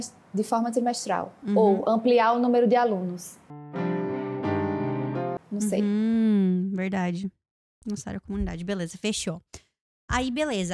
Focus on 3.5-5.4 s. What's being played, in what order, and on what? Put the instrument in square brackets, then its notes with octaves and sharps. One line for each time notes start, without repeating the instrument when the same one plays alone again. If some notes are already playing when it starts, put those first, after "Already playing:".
Already playing: [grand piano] D3
[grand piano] C3 G3 D4 [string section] F3
[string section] C3
[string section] G2 [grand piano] D#3 G#3 D4 G4
[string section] C3
[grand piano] C3 F3 C4 F4